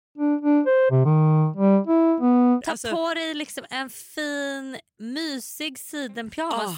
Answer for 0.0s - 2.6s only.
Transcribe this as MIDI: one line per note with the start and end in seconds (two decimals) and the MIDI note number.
0.18 0.35 62
0.41 0.61 62
0.66 0.90 72
0.91 1.05 48
1.05 1.48 51
1.57 1.79 55
1.87 2.15 64
2.20 2.55 59